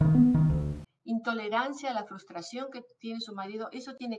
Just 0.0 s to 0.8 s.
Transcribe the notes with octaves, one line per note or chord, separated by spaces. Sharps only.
D#3
B3
D#3
D2